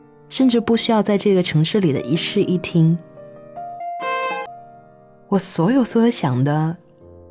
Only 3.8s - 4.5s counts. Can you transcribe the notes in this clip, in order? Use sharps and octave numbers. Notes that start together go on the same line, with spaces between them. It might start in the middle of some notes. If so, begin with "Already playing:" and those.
Already playing: F5
A#4 C5
G#5